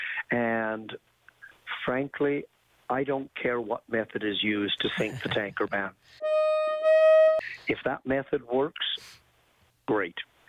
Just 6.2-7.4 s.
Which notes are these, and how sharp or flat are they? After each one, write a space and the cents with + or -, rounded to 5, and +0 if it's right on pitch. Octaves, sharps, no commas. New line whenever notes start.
D#5 -5
D#5 +30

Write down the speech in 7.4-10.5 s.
If that method works, great.